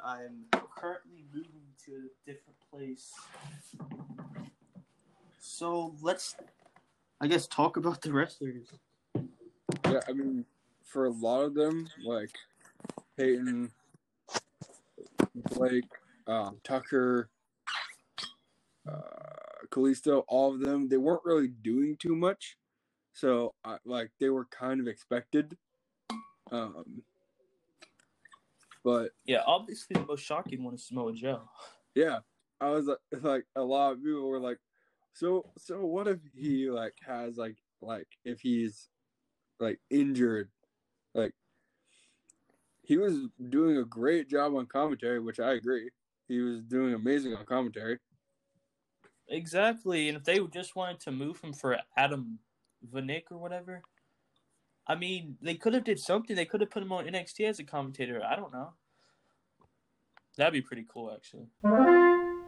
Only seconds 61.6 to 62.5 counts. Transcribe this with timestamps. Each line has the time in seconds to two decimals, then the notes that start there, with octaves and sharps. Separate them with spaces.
61.65 G#3
61.71 A3
61.78 C4
61.84 F4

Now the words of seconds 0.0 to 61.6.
I'm currently moving to a different place. So let's, I guess, talk about the wrestlers. Yeah, I mean, for a lot of them, like Peyton, Blake, um, Tucker, uh, Kalisto, all of them, they weren't really doing too much. So, uh, like, they were kind of expected. Um, but yeah, obviously the most shocking one is Samoa Joe. Yeah, I was like, like a lot of people were like, so so what if he like has like like if he's like injured, like he was doing a great job on commentary, which I agree. He was doing amazing on commentary. Exactly, and if they just wanted to move him for Adnan Virk or whatever, I mean, they could have did something. They could have put him on NXT as a commentator. I don't know. That'd be pretty cool, actually.